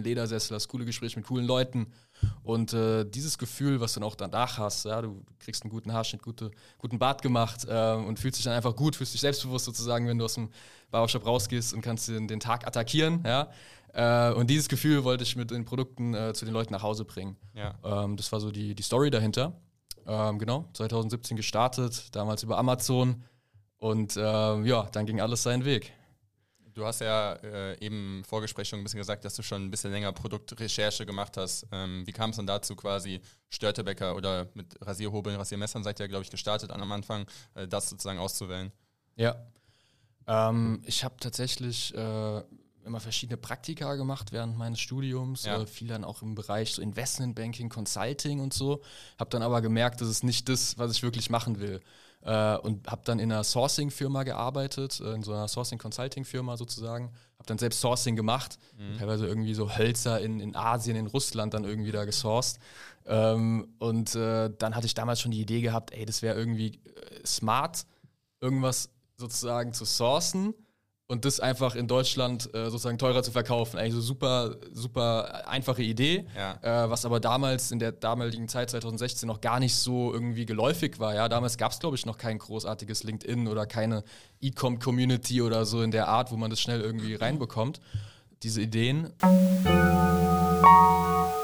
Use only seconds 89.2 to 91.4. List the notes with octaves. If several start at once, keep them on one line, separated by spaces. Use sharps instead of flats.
F#3 G3 C#5
E2 E3 F3 A4 F#5 D#6
A#5 C#6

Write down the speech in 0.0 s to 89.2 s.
in den Ledersessel, hast coole Gespräche mit coolen Leuten. Und äh, dieses Gefühl, was du dann auch danach hast, ja, du kriegst einen guten Haarschnitt, gute, guten Bart gemacht äh, und fühlst dich dann einfach gut, fühlst dich selbstbewusst sozusagen, wenn du aus dem Barbershop rausgehst und kannst den, den Tag attackieren. Ja? Äh, und dieses Gefühl wollte ich mit den Produkten äh, zu den Leuten nach Hause bringen. Ja. Ähm, das war so die, die Story dahinter. Ähm, genau, 2017 gestartet, damals über Amazon. Und ähm, ja, dann ging alles seinen Weg. Du hast ja äh, eben im Vorgespräch schon ein bisschen gesagt, dass du schon ein bisschen länger Produktrecherche gemacht hast. Ähm, wie kam es dann dazu quasi, Störtebecker oder mit Rasierhobeln, Rasiermessern seid ihr, glaube ich, gestartet an am Anfang, äh, das sozusagen auszuwählen? Ja. Ähm, ich habe tatsächlich äh, immer verschiedene Praktika gemacht während meines Studiums, Ja. äh, viel dann auch im Bereich so Investmentbanking, Consulting und so. Habe dann aber gemerkt, das ist nicht das, was ich wirklich machen will. Äh, und habe dann in einer Sourcing-Firma gearbeitet, äh, in so einer Sourcing-Consulting-Firma sozusagen. Habe dann selbst Sourcing gemacht, teilweise irgendwie so Hölzer in, in Asien, in Russland dann irgendwie da gesourced. Ähm, und äh, dann hatte ich damals schon die Idee gehabt, ey, das wäre irgendwie äh, smart, irgendwas sozusagen zu sourcen und das einfach in Deutschland äh, sozusagen teurer zu verkaufen. Eigentlich so super, super einfache Idee, Ja. äh, was aber damals in der damaligen Zeit 2016 noch gar nicht so irgendwie geläufig war. Ja, damals gab es glaube ich noch kein großartiges LinkedIn oder keine E-Com-Community oder so in der Art, wo man das schnell irgendwie reinbekommt. Diese Ideen.